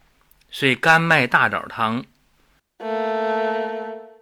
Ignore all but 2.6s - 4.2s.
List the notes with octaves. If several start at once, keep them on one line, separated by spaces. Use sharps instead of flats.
A3 A#3